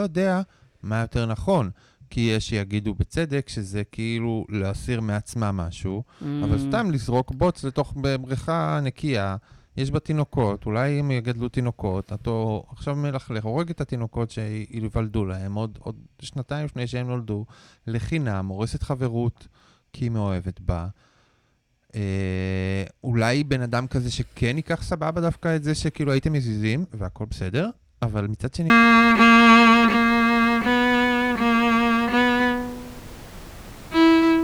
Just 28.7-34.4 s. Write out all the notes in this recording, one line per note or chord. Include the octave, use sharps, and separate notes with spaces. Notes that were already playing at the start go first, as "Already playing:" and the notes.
Already playing: A#3
A#3
A#3
B3
A#3
B3
E4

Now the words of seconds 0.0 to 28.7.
יודע מה יותר נכון, כי יש שיגידו בצדק שזה כאילו להסיר מעצמה משהו, אבל Mm. סתם לזרוק בוץ לתוך בריכה נקייה, יש בה תינוקות, אולי הם יגדלו תינוקות, אתה עכשיו מלכלך, הורג את התינוקות שייוולדו להם עוד, עוד שנתיים לפני שהם נולדו, לחינם, הורסת חברות, כי היא מאוהבת בה. אה, אולי בן אדם כזה שכן ייקח סבבה דווקא את זה שכאילו הייתם מזיזים, והכל בסדר, אבל מצד שני